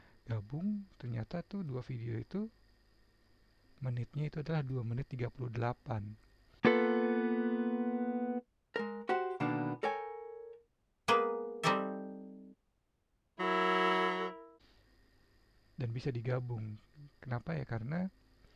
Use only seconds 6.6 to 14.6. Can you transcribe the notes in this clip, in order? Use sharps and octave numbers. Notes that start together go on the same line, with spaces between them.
A#3 B3 F4 A4 B4
G#3 A#4
F#4 G4 C5 F#5
B2 D3 D#3 A#3 B3 D4
A4 A#4 C#5 G5 G#5
G#3 A#3 B3 G#4 B4
G3 C4 D#4 G4 A4 E5
F#3 E4 A#4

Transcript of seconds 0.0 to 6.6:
Gabung ternyata tuh dua video itu menitnya itu adalah 2 menit 38